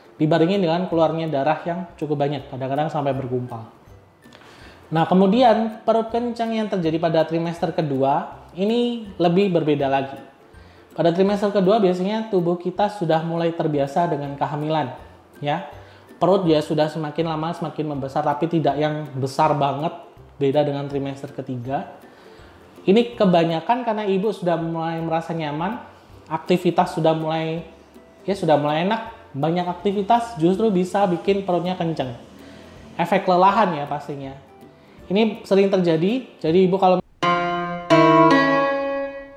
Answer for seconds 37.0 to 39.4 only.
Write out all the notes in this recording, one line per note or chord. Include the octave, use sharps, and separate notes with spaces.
F3
D#3 E4
C#4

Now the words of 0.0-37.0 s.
dibarengi dengan keluarnya darah yang cukup banyak, kadang-kadang sampai bergumpal. Nah, kemudian perut kencang yang terjadi pada trimester kedua ini lebih berbeda lagi. Pada trimester kedua biasanya tubuh kita sudah mulai terbiasa dengan kehamilan, ya. Perut dia sudah semakin lama semakin membesar tapi tidak yang besar banget beda dengan trimester ketiga. Ini kebanyakan karena ibu sudah mulai merasa nyaman, aktivitas sudah mulai ya sudah mulai enak, banyak aktivitas justru bisa bikin perutnya kenceng. Efek lelahan ya pastinya. Ini sering terjadi, jadi ibu kalau